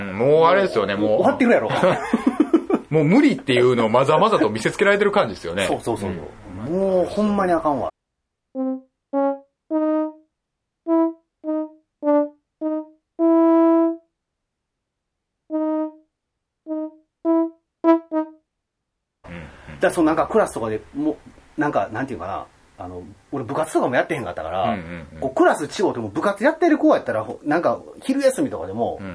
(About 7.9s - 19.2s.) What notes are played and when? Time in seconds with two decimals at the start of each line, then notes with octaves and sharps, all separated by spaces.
8.55 C4
9.13 C#4
9.72 D#4
10.88 E4
11.45 D#4
12.03 D4
12.62 D#4
13.20 E4
15.51 D#4
16.68 D#4
17.25 E4
17.84 E4
18.12 D#4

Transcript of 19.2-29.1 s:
だからそのなんかクラスとかでもう、なんか、なんていうかな、あの、俺部活とかもやってへんかったから、うんうんうん。こうクラス違うても部活やってる子やったら、ほなんか昼休みとかでも、ん。